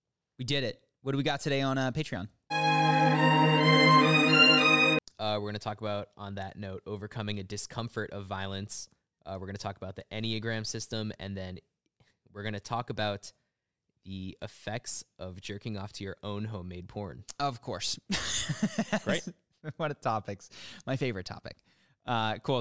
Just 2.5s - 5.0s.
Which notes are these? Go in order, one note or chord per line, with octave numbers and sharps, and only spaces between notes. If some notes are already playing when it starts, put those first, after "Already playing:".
Already playing: D#3 C4 G#5
A#5
C6
D#6
F6
D#6